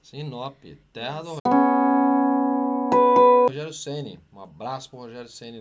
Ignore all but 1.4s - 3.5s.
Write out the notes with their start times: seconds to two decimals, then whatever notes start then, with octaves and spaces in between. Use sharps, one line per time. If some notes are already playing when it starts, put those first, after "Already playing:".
1.45 B3
1.51 C#4
2.92 B4
3.16 B4